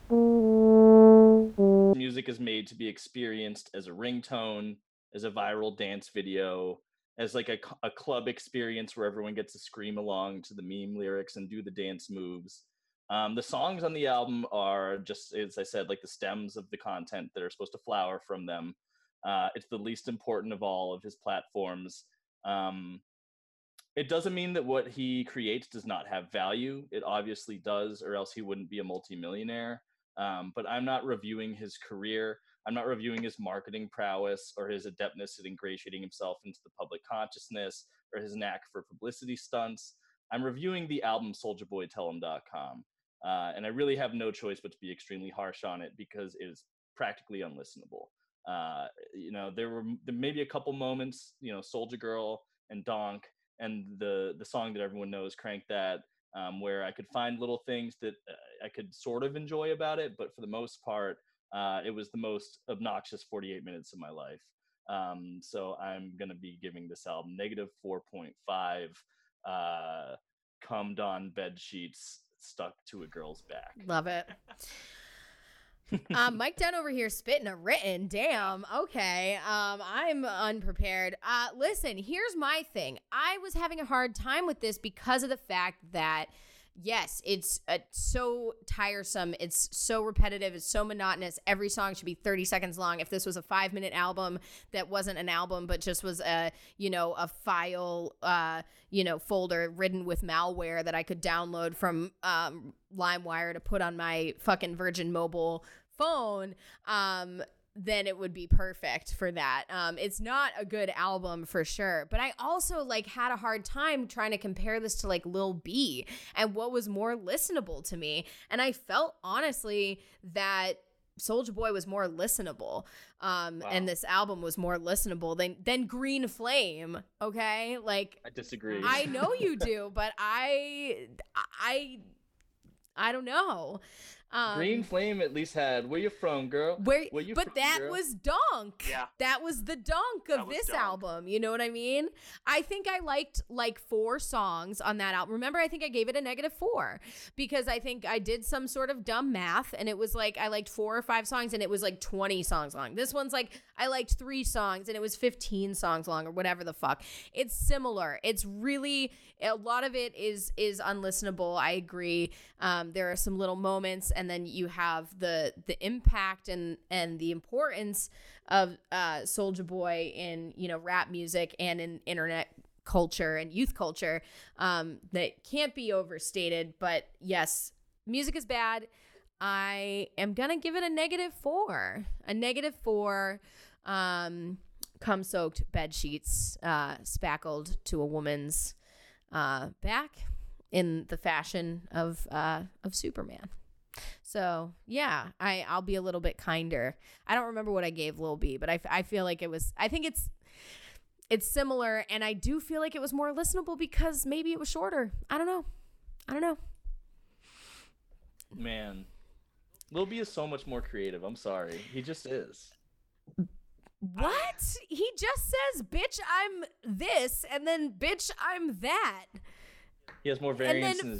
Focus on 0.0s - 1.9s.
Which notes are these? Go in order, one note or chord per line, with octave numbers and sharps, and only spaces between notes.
A#3
A3
G3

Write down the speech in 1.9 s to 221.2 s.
music is made to be experienced as a ringtone, as a viral dance video, as like a, a club experience where everyone gets to scream along to the meme lyrics and do the dance moves. Um, the songs on the album are just, as I said, like the stems of the content that are supposed to flower from them. Uh, it's the least important of all of his platforms. Um, it doesn't mean that what he creates does not have value. It obviously does, or else he wouldn't be a multimillionaire. Um, but I'm not reviewing his career. I'm not reviewing his marketing prowess or his adeptness at ingratiating himself into the public consciousness or his knack for publicity stunts. I'm reviewing the album Souljaboytellem.com. Uh, and I really have no choice but to be extremely harsh on it because it is practically unlistenable. Uh, you know, there were there may be a couple moments, you know, Soulja Girl and Donk and the the song that everyone knows, Crank Dat, um, where I could find little things that uh, I could sort of enjoy about it, but for the most part, uh, it was the most obnoxious 48 minutes of my life. Um, so I'm gonna be giving this album negative 4.5. Uh, cummed on bed sheets stuck to a girl's back. Love it. Um, Mike Dunn over here spitting a written. Damn. Okay. Um, I'm unprepared. Uh, listen, here's my thing. I was having a hard time with this because of the fact that yes, it's uh, so tiresome. It's so repetitive. It's so monotonous. Every song should be 30 seconds long. If this was a five minute album that wasn't an album, but just was a, you know, a file, uh, you know, folder ridden with malware that I could download from um, LimeWire to put on my fucking Virgin Mobile phone, um, then it would be perfect for that. Um, it's not a good album for sure, but I also like had a hard time trying to compare this to like Lil B and what was more listenable to me. And I felt honestly that Soulja Boy was more listenable, um, and this album was more listenable than than Green Flame. Okay, like I disagree. I know you do, but I I I don't know. Um, Green Flame at least had "Where you from, girl?" Where, Where you but from, that girl? was Dunk. Yeah. That was the Dunk of this Dunk. album. You know what I mean? I think I liked like four songs on that album. Remember, I think I gave it a negative four because I think I did some sort of dumb math and it was like I liked four or five songs and it was like 20 songs long. This one's like I liked three songs and it was 15 songs long or whatever the fuck. It's similar. It's really a lot of it is is unlistenable. I agree. Um, there are some little moments and then you have the the impact and and the importance of uh Soulja Boy in you know rap music and in internet culture and youth culture um that can't be overstated. But yes music is bad. I am gonna give it a negative four. A negative four um cum soaked bed sheets uh spackled to a woman's uh back in the fashion of uh of Superman so yeah, I I'll be a little bit kinder. I don't remember what I gave Lil B, but I, I feel like it was. I think it's it's similar, and I do feel like it was more listenable because maybe it was shorter. I don't know. I don't know. man. Lil B is so much more creative. I'm sorry, he just is. What he just says, "Bitch, I'm this," and then "Bitch, I'm that." He has more then variance in his